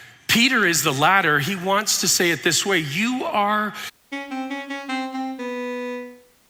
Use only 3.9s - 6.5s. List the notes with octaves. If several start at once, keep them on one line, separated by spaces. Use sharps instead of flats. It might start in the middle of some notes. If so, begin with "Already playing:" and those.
C#4
C4
C#4
C#4
C4
C4
B3